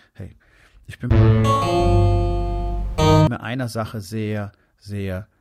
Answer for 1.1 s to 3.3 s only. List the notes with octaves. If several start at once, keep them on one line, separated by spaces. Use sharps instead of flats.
A2
C#4
F3 G#3
G1 F#3
G2 D3 D#3 D#4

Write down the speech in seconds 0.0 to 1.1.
Hey, ich bin